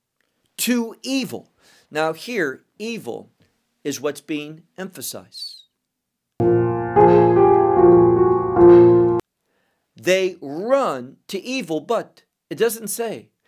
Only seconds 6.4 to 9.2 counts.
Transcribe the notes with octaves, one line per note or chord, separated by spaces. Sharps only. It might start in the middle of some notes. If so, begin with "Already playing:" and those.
Already playing: A#2 F3
A#2 F3 G#4
G4
A#2 F3 F#4
F#4
A#2 F3 F4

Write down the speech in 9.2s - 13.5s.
They run to evil, but it doesn't say